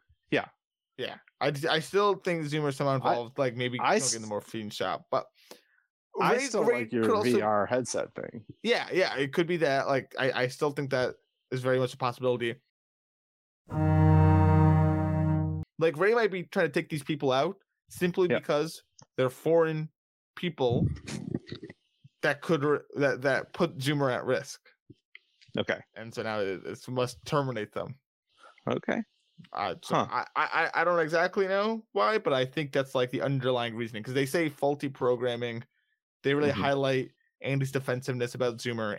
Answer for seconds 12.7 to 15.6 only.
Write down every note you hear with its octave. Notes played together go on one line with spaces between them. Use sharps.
F#2 D#3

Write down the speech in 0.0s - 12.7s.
Yeah. Yeah. I, I still think Zoomer's somehow involved, like maybe I smoking the morphine shop. But I Ray- still Ray like your also- VR headset thing. Yeah, yeah, it could be that. Like, I, I still think that is very much a possibility.